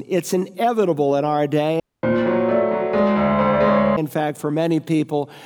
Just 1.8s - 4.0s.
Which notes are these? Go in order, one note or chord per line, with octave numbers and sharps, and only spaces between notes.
A#2 C5
F#3 C#5
A3 D5
F#3
G#3 D5
D2 D5
D2 C5
D5
G#3
C#5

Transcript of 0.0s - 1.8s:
It's inevitable in our day.